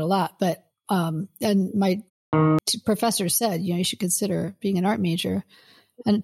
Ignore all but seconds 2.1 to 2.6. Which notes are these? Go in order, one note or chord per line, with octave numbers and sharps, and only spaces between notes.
D#3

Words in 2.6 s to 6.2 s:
t- professor said, you know, you should consider being an art major. And